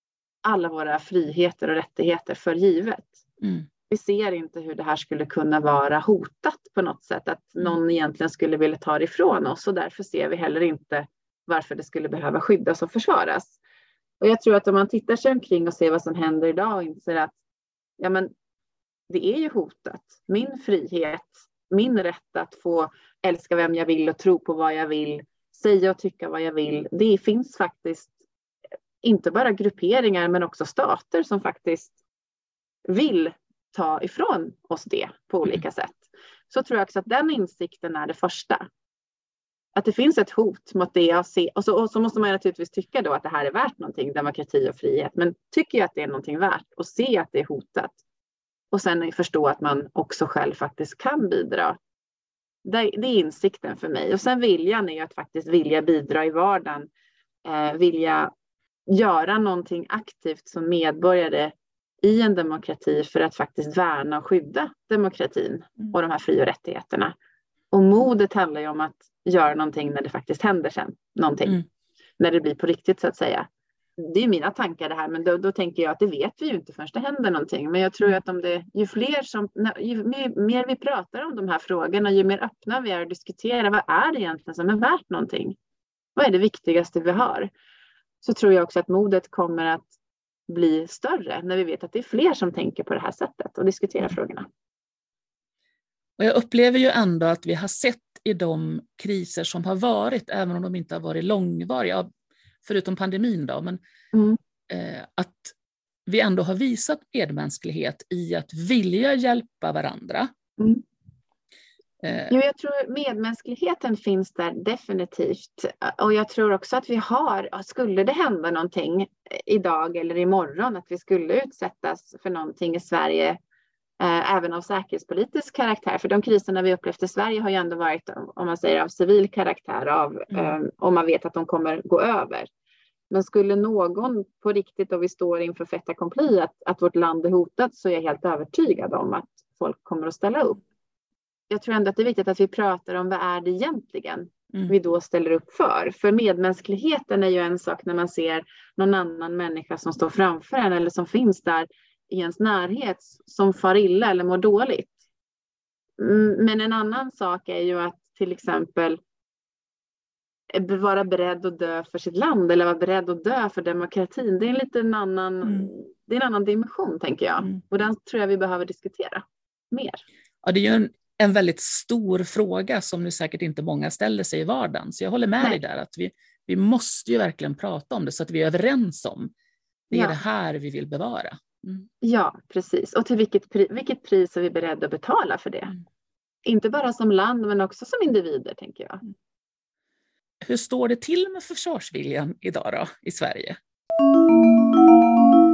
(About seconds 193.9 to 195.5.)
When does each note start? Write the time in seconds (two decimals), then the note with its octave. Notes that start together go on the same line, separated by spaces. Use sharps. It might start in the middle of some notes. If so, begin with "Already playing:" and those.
Already playing: E5
193.99 C#4
194.14 E4
194.29 A#3
194.43 A#3
194.58 C#4
194.73 E4 F#5
194.88 A#3 F5
195.02 A#3
195.17 C#4
195.33 E4